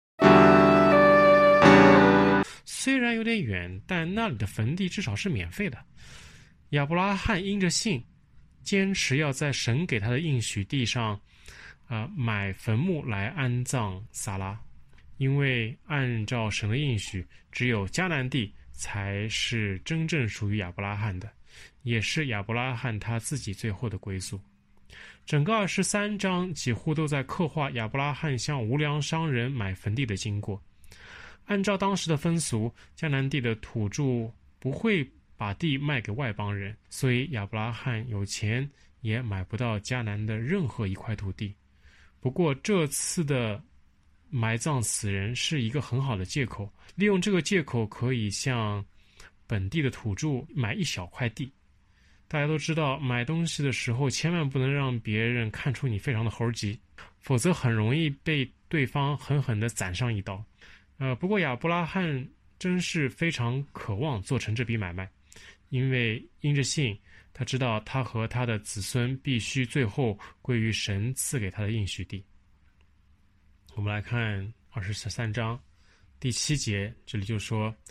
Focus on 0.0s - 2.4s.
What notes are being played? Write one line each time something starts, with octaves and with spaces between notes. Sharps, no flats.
E2 D3 G3 D4 F#4 E5
D5
E2 C#3 G3 D4 C#5
B4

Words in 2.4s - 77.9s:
虽然有点远，但那里的坟地至少是免费的。亚伯拉罕因着信，坚持要在神给他的应许地上，啊、呃，买坟墓来安葬萨拉，因为按照神的应许，只有迦南地。才是真正属于亚伯拉罕的，也是亚伯拉罕他自己最后的归宿。整个二十三章几乎都在刻画亚伯拉罕向无良商人买坟地的经过。按照当时的风俗，迦南地的土著不会把地卖给外邦人，所以亚伯拉罕有钱也买不到迦南的任何一块土地。不过这次的。埋葬死人是一个很好的借口，利用这个借口可以向本地的土著买一小块地。大家都知道，买东西的时候千万不能让别人看出你非常的猴急，否则很容易被对方狠狠地斩上一刀。呃，不过亚伯拉罕真是非常渴望做成这笔买卖，因为因着信，他知道他和他的子孙必须最后归于神赐给他的应许地。我们来看二十三章第七节，这里就说